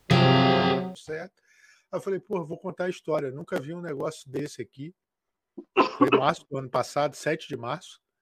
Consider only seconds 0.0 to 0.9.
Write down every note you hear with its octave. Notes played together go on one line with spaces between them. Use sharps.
C3 F3 F#3 C4 G#4 F5 G5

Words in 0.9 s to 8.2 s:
certo. Aí eu falei, pô, vou contar a história. Nunca vi um negócio desse aqui. Foi março do ano passado, 7 de março.